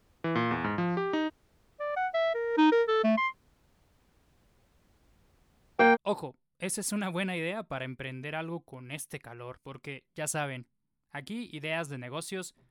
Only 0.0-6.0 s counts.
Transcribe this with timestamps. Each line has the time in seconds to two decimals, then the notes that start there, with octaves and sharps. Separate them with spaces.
0.24 E3
0.35 A#2
0.51 E2
0.64 G#2
0.78 F3
0.97 G4
1.13 D#4
1.80 D5
1.97 F#5
2.14 E5
2.35 A#4
2.57 D#4
2.72 A#4
2.88 A4
3.04 A3
3.17 C6
5.79 A#3 G5